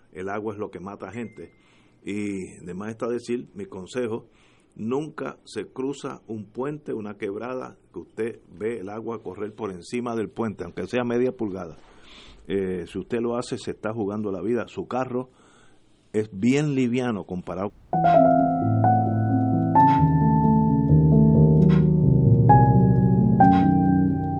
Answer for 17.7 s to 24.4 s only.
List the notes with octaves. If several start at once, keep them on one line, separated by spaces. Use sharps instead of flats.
E3 F#5
F5
C4 E5
F5
C4
A2
A3 F#5
A2
C4
E3
C#3 A5
D#2
A3
A3
C#3
D#2
A3
D#2
F#3
F#3
C2
A#2
C2 G#5
F#3
F#3
A3
F#2 G5
D#3
F#2
F#2